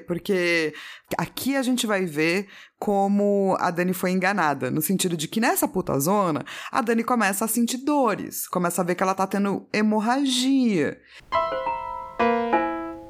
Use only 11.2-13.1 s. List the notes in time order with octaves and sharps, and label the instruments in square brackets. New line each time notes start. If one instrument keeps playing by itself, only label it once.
[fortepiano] E5 B5 C6
[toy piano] C5
A#5
[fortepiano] A#3 B4
[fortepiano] E4 [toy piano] C5 E5 G#5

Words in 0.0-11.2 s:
Porque aqui a gente vai ver como a Dani foi enganada, no sentido de que nessa puta zona, a Dani começa a sentir dores, começa a ver que ela tá tendo hemorragia,